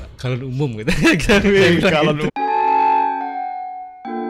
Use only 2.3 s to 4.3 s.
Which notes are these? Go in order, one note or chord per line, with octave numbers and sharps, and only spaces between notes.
C#4 F#4 A4 G#5
A5
A5
G#5
G5
F#5
A#3 D4 F4 A4 G5